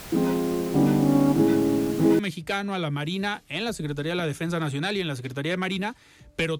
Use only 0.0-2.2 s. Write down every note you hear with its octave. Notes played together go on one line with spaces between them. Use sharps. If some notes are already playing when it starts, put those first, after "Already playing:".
F3 G#3 C4 F4
D3 G3 B3 C#4 D#4
D4
C#4
A2 E3 G#3 C#4
E3 G#3 C4